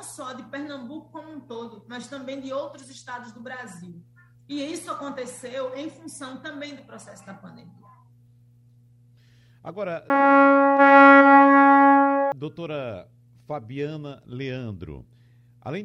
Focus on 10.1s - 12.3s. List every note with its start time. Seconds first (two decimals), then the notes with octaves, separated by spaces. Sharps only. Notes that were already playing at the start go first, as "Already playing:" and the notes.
Already playing: C#4
10.79 C#4
11.23 C#4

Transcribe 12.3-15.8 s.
doutora Fabiana Leandro, além